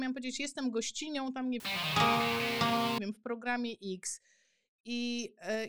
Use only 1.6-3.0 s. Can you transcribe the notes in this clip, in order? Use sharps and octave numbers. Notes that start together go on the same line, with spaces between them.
G3
F3
D#3
C#3
C3 G#3 A#3
A#2
C3
A#3